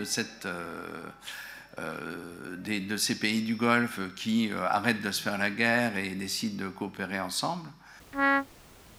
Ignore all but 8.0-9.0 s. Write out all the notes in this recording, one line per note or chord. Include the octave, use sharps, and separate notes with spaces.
C#4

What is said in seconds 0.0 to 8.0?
cette, euh, euh, de ces pays du Golfe qui arrêtent de se faire la guerre et décident de coopérer ensemble.